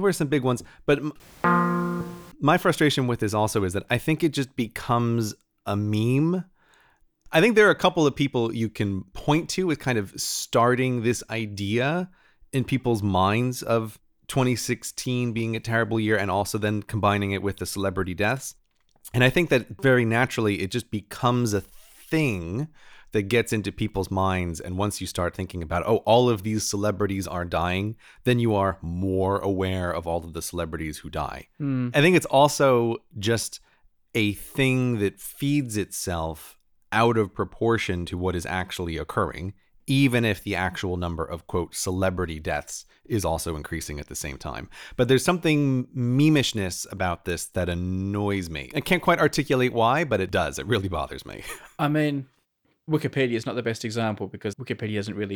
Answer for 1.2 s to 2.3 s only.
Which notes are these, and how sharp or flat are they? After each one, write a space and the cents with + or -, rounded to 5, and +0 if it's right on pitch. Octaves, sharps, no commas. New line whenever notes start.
F3 +0 A#3 +35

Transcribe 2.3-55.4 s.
my frustration with this also is that I think it just becomes a meme. I think there are a couple of people you can point to with kind of starting this idea in people's minds of 2016 being a terrible year and also then combining it with the celebrity deaths. And I think that very naturally it just becomes a thing that gets into people's minds. And once you start thinking about, oh, all of these celebrities are dying, then you are more aware of all of the celebrities who die. Hmm. I think it's also just a thing that feeds itself out of proportion to what is actually occurring, even if the actual number of quote celebrity deaths is also increasing at the same time. But there's something memishness about this that annoys me. I can't quite articulate why, but it does. It really bothers me. I mean, Wikipedia is not the best example because Wikipedia hasn't really